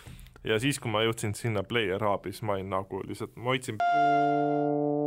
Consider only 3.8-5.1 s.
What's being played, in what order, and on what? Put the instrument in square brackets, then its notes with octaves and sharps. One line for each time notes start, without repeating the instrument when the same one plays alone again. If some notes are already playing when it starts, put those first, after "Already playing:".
Already playing: [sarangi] F5
[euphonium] D3